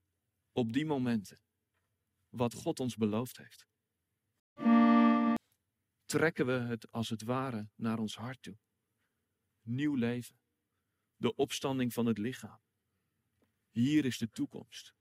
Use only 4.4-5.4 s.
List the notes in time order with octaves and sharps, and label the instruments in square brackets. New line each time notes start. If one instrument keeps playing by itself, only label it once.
[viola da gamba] A#3 D4